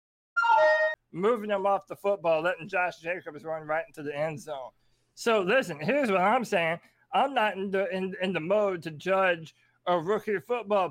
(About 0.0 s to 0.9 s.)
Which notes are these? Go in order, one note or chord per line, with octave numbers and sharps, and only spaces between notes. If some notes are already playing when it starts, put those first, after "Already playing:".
F6
A#5
A5
D#5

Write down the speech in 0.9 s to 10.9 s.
moving him off the football, letting Josh Jacobs run right into the end zone. So listen, here's what I'm saying. I'm not in the in, in the mode to judge a rookie football